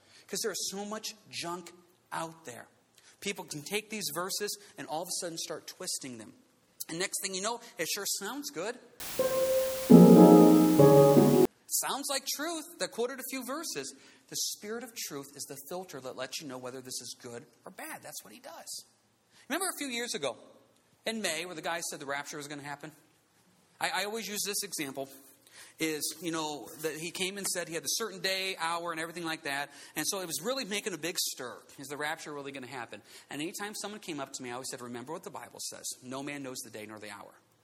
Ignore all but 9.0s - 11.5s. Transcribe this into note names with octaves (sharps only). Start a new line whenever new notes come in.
C5
F3 F#3 A#3 C4 G#4 A4
D#4 G#4 A4
D3 D4 G#4 C#5
G#3 B3 E4 F#4 G#4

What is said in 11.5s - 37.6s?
Sounds like truth that quoted a few verses. The Spirit of truth is the filter that lets you know whether this is good or bad. That's what He does. Remember a few years ago in May where the guy said the rapture was going to happen? I, I always use this example is, you know, that he came and said he had a certain day, hour, and everything like that. And so it was really making a big stir. Is the rapture really going to happen? And anytime someone came up to me, I always said, remember what the Bible says. No man knows the day nor the hour.